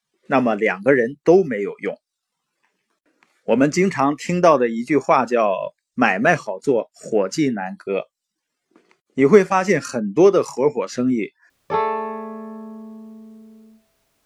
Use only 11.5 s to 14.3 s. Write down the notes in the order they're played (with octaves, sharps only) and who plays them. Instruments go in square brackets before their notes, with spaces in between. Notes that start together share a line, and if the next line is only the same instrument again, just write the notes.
[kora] A3 G#4 A4 D5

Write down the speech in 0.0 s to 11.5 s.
那么两个人都没有用。”我们经常听到的一句话叫“买卖好做，伙计难割”。你会发现很多的合伙生意。